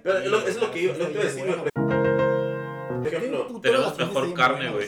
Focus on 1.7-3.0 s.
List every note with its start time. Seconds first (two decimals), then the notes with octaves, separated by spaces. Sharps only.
1.76 C#3 E3 G#3 A#4
1.91 A#4 C5
2.04 A#4 C5
2.18 A#4 C5
2.90 B2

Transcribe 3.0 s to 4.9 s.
ejemplo, tenemos mejor carne, güey.